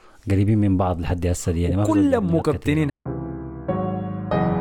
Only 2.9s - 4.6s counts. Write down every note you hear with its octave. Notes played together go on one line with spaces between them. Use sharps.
C#2 C3 E3
G#1 G#2 F#3 C#5
F#1 E2 C#3 E3 D#5